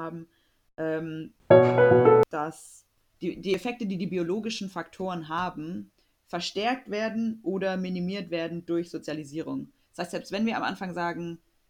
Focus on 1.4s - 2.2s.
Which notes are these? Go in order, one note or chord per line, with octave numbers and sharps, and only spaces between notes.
B2 C#5
B4
B2
A4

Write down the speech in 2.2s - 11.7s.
dass die, die Effekte, die die biologischen Faktoren haben, verstärkt werden oder minimiert werden durch Sozialisierung. Das heißt, selbst wenn wir am Anfang sagen,